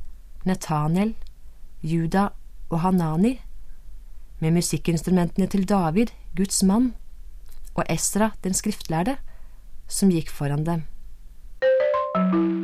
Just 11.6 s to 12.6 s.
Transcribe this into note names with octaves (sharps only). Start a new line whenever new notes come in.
C5
D5
C6
F#3
E4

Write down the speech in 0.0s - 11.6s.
Netanel, Juda og Hanani, med musikkinstrumentene til David, Guds mann, og Esra, den skriftlærde, som gikk foran dem.